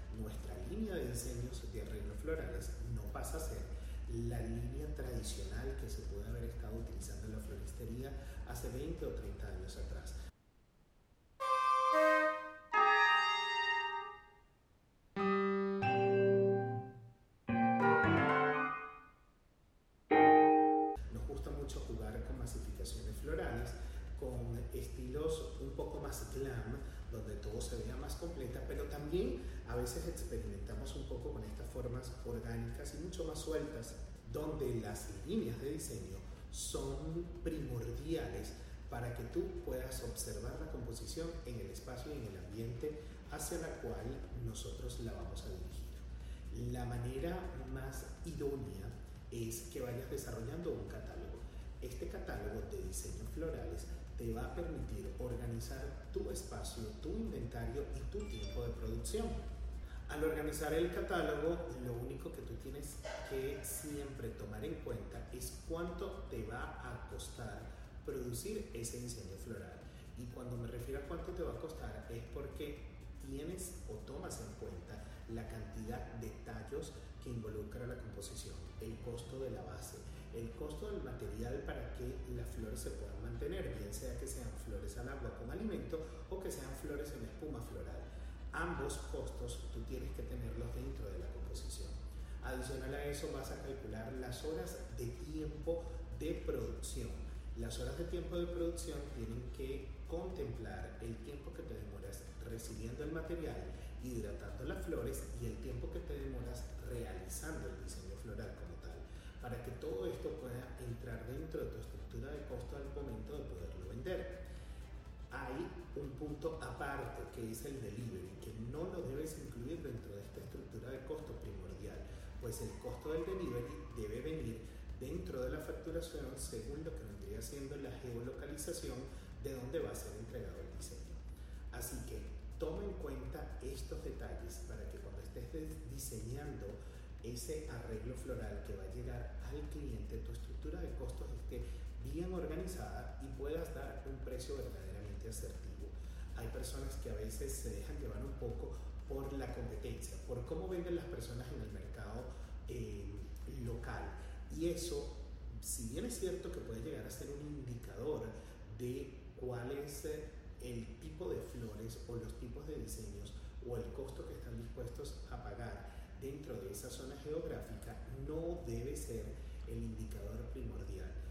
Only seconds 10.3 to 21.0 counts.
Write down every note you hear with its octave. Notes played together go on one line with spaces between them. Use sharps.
C5 D6
D#4
G4 G#4 A#5
G3 D#6
A#2 G3 C4 G5 E7
A#2 C5 G5
G2 D#3 G3 A#4
G2 D3 E4 F#4 C#5
C4 A4 F5
F#5 C6
D6 D#6
D#4 G#4 A#4 G5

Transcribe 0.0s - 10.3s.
Nuestra línea de diseños de arreglos florales no pasa a ser la línea tradicional que se puede haber estado utilizando en la floristería hace 20 o 30 años atrás.